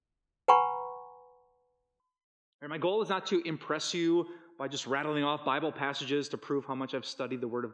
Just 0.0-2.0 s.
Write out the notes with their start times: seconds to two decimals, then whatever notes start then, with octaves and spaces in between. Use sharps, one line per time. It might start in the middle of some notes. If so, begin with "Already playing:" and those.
0.48 B4 F#5 G#5 A#5 B5 C#6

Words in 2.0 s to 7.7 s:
Right, my goal is not to impress you by just rattling off Bible passages to prove how much I've studied the Word of